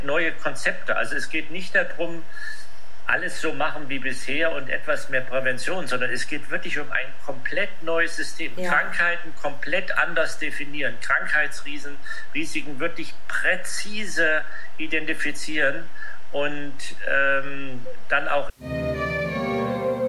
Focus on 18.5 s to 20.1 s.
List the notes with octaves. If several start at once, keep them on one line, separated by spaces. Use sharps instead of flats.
D2 C3 E3 D#5
D5
B2 G3 A#3 C#5
C5